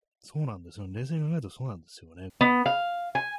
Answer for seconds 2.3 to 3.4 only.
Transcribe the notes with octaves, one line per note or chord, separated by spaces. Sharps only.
B3
F5
G#5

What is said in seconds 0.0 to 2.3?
そうなんですよ。冷静に考えるとそうなんですよね。